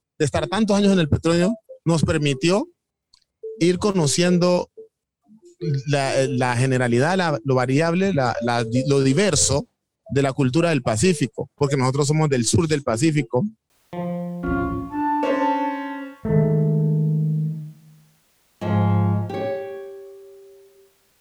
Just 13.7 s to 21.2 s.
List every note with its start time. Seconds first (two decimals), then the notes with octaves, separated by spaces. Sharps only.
13.93 F3
14.43 A1 D2 C#4 F4
14.90 D4 A5
15.23 C#4 C5
16.25 D#3 G#3 A3
18.61 G#2 F3
19.29 G4 C#5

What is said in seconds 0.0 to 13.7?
estar tantos años en el petróleo nos permitió ir conociendo la, generalidad, lo variable, lo diverso de la cultura del Pacífico, porque nosotros somos del sur del Pacífico.